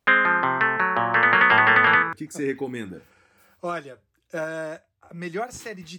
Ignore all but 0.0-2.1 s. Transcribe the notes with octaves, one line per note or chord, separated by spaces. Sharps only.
G#3 C4
F3
C3
A3
F#3
A#2
A3 A#3
B3
F#3 A#3
B3
A2 A#3
B3
A3 A#3
B3
E3 A#3
B3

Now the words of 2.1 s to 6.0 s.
que, que você recomenda? Olha, uh, a melhor série de